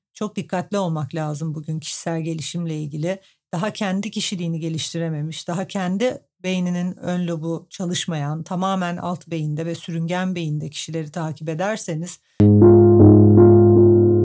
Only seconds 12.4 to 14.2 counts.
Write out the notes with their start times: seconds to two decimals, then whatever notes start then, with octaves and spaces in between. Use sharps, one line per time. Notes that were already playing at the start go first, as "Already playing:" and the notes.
Already playing: G#2
12.61 F4
12.99 G#2
13.37 F4
13.76 F4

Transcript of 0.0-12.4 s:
Çok dikkatli olmak lazım bugün kişisel gelişimle ilgili. Daha kendi kişiliğini geliştirememiş, daha kendi beyninin ön lobu çalışmayan, tamamen alt beyinde ve sürüngen beyinde kişileri takip ederseniz